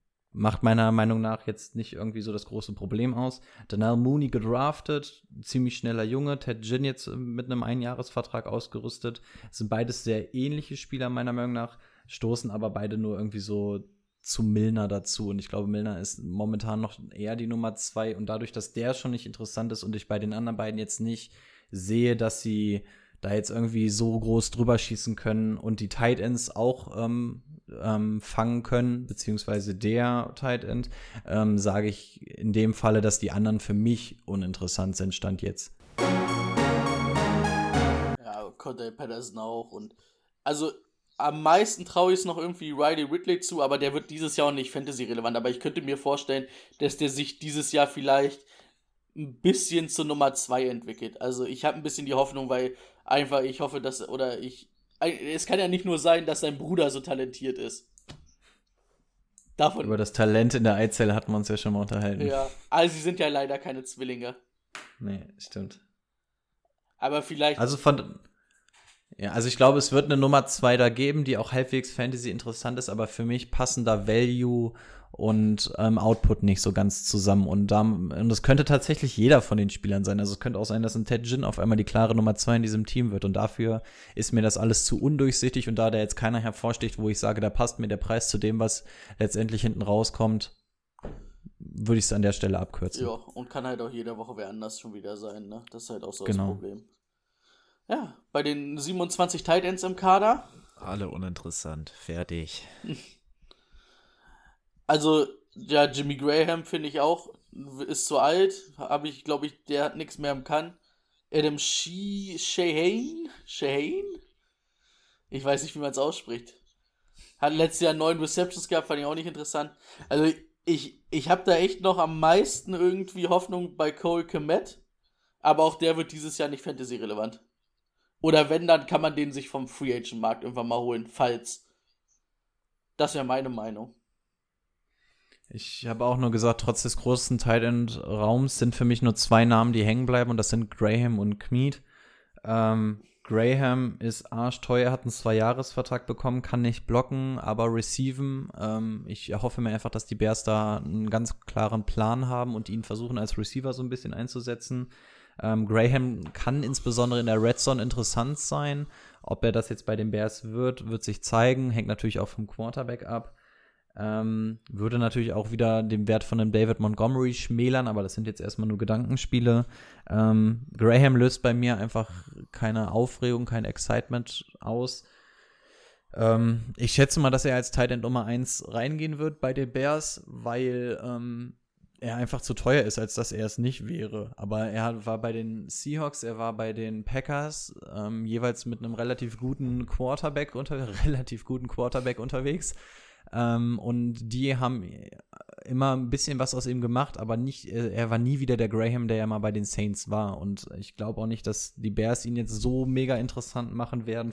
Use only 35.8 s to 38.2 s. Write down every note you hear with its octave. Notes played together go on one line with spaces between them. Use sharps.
A#2 F#3 C#4 C#6
C#6
D#2 C#3 A#3 C#4 A#5
C#6
D#2 D#3 G#3 A#5
G#5
D#2 C#3 A#3 F#5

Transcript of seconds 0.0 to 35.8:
Macht meiner Meinung nach jetzt nicht irgendwie so das große Problem aus. Danell Mooney gedraftet, ziemlich schneller Junge, Ted Ginn jetzt mit einem Einjahresvertrag ausgerüstet. Es sind beides sehr ähnliche Spieler meiner Meinung nach, stoßen aber beide nur irgendwie so zu Milner dazu. Und ich glaube, Milner ist momentan noch eher die Nummer zwei. Und dadurch, dass der schon nicht interessant ist und ich bei den anderen beiden jetzt nicht sehe, dass sie da jetzt irgendwie so groß drüber schießen können und die Tight Ends auch ähm, ähm, fangen können, beziehungsweise der Tight End, ähm, sage ich in dem Falle, dass die anderen für mich uninteressant sind, stand jetzt.